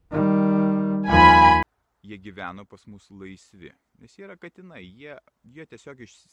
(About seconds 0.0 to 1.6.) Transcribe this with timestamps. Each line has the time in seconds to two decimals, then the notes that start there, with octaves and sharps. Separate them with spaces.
0.12 D#3 G3
1.08 D#2 F3 G#5 B5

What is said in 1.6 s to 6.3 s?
jie gyveno pas mus laisvi. Nes jie yra katinai, jie, jie tiesiog iš,